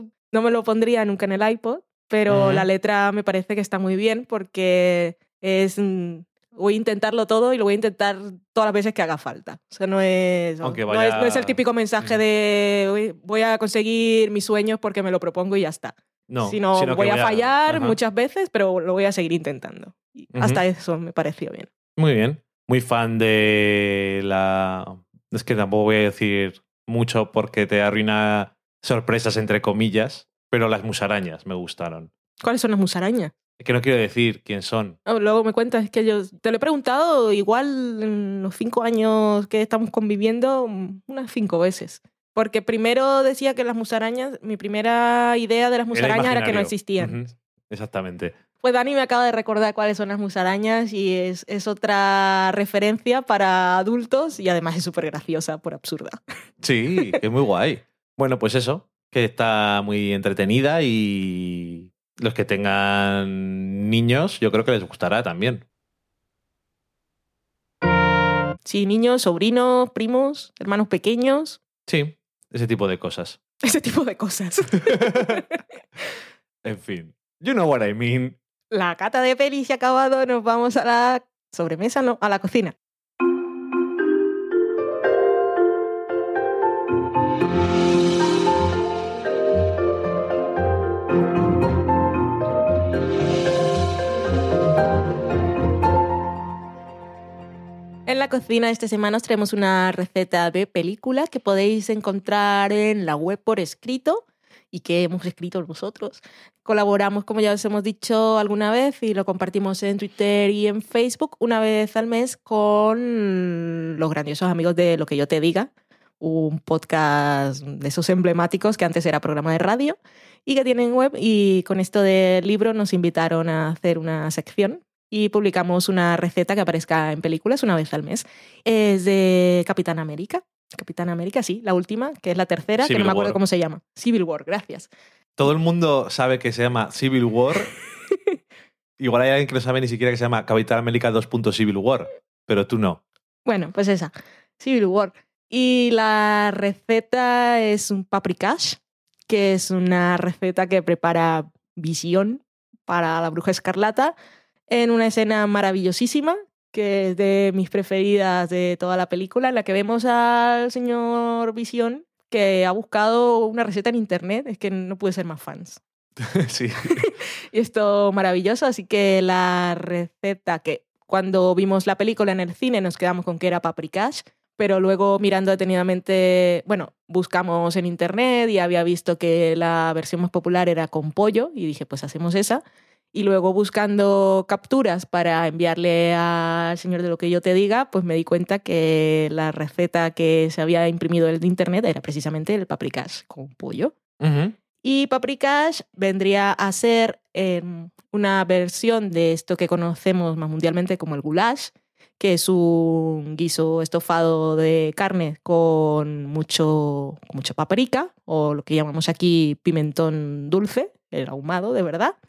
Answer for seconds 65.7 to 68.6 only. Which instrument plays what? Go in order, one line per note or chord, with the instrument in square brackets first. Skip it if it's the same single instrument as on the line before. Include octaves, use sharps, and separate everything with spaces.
[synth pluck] E2 F3 D7 [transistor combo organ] D3 C5 F5 [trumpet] A#4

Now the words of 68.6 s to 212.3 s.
Sí, niños, sobrinos, primos, hermanos pequeños, Sí, ese tipo de cosas. ese tipo de cosas. En fin, you know what I mean. La cata de pelis se ha acabado, nos vamos a la sobremesa, no, a la cocina. En la cocina esta semana os traemos una receta de película que podéis encontrar en la web por escrito y que hemos escrito nosotros. Colaboramos, como ya os hemos dicho alguna vez, y lo compartimos en Twitter y en Facebook una vez al mes con los grandiosos amigos de Lo que yo te diga, un podcast de esos emblemáticos que antes era programa de radio y que tienen web. Y con esto del libro nos invitaron a hacer una sección y publicamos una receta que aparezca en películas una vez al mes. Es de Capitán América. Capitán América, sí, la última, que es la tercera, que no me acuerdo War. cómo se llama. Civil War, gracias. Todo el mundo sabe que se llama Civil War. Igual hay alguien que no sabe ni siquiera que se llama Capitán América 2. Civil War, pero tú no. Bueno, pues esa, Civil War. Y la receta es un paprikash, que es una receta que prepara Visión para la bruja escarlata en una escena maravillosísima que es de mis preferidas de toda la película, en la que vemos al señor Visión que ha buscado una receta en internet, es que no puede ser más fans. sí. Y esto maravilloso, así que la receta que cuando vimos la película en el cine nos quedamos con que era paprikash, pero luego mirando detenidamente, bueno, buscamos en internet y había visto que la versión más popular era con pollo y dije, pues hacemos esa. Y luego buscando capturas para enviarle al señor de lo que yo te diga, pues me di cuenta que la receta que se había imprimido en internet era precisamente el paprikash con pollo. Ujú. Y paprikash vendría a ser eh, una versión de esto que conocemos más mundialmente como el goulash, que es un guiso estofado de carne con mucho, con mucha paprika, o lo que llamamos aquí pimentón dulce, el ahumado de verdad.